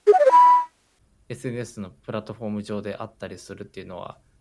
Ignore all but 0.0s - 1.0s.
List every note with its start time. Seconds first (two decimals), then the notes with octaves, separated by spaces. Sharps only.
0.07 G#4
0.13 F#5
0.19 D5
0.25 C5
0.31 B5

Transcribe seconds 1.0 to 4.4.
SNS のプラットフォーム上であったりするっていうのは